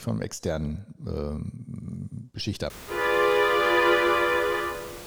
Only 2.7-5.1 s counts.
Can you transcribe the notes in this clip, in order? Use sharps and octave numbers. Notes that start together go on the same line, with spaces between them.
F4 G#4 B4 D5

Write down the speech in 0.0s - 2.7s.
vom externen ähm, Beschichter